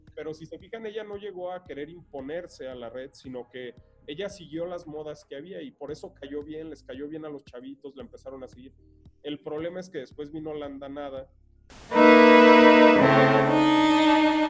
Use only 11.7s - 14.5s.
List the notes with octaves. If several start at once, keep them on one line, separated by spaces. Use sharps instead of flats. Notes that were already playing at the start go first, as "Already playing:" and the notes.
A#3 D#4 B4 E5
A2 C#3 C4
D4 D#4